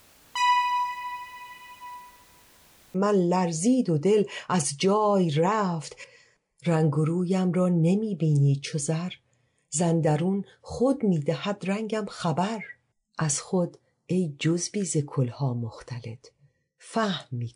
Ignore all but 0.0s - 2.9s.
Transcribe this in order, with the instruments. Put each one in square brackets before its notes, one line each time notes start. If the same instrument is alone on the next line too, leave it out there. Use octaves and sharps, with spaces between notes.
[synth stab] B5 D#7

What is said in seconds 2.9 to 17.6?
من لرزید و دل از جای رفت. رنگ و رویم را نمی بینی چو زر. زندرون خود می دهد رنگم خبر. از خود ای جزبی ز کلها مختلط فهم می